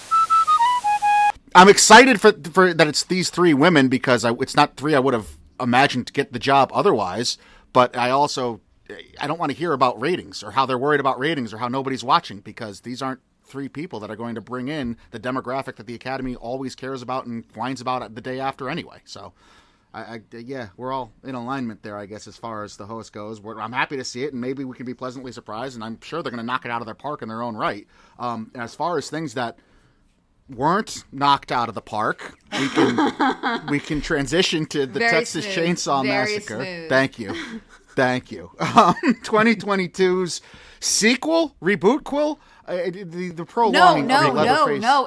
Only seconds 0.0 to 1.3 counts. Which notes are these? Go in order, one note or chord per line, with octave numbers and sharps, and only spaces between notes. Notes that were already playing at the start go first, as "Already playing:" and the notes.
E6
E6
D#6
A#5
B5
G#5
G#5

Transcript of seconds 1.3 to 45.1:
I'm excited for for that it's these three women because I, it's not three I would have imagined to get the job otherwise. But I also I don't want to hear about ratings or how they're worried about ratings or how nobody's watching because these aren't three people that are going to bring in the demographic that the Academy always cares about and whines about the day after anyway. So. I, I, yeah, we're all in alignment there, I guess, as far as the host goes. We're, I'm happy to see it, and maybe we can be pleasantly surprised. And I'm sure they're going to knock it out of their park in their own right. Um, and as far as things that weren't knocked out of the park, we can we can transition to the Very Texas smooth. Chainsaw Very Massacre. smooth. Thank you, thank you. Um, 2022's sequel reboot quill. Uh, the, the prologue. No, no, no, no.